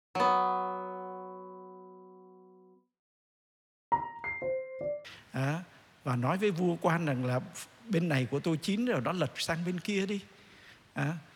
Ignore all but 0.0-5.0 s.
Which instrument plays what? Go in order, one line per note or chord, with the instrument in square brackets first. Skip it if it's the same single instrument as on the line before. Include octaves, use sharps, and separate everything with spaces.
[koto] F#3 B3
[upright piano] A#5
C7
C5
D5